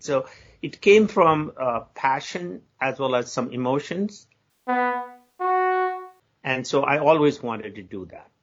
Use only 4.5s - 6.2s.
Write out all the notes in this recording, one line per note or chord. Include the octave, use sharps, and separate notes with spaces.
B3
F#4